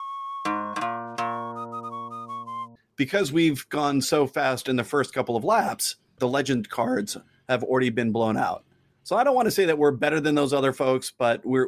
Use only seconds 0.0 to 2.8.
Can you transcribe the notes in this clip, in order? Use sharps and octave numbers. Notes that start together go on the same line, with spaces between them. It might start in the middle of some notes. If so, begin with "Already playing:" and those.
Already playing: C#6
G#2
G#2
A#2
A#2 C#6
D#6
D#6
D#6
C#6
D#6
C#6
C6